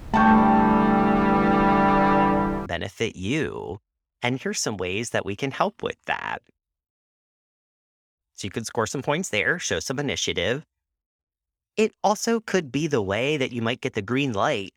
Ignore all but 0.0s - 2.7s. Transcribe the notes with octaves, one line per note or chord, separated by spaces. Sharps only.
D3 E3 G3 A3 G5 A5 C#6 G6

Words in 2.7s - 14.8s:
benefit you. And here's some ways that we can help with that. So you could score some points there, show some initiative. It also could be the way that you might get the green light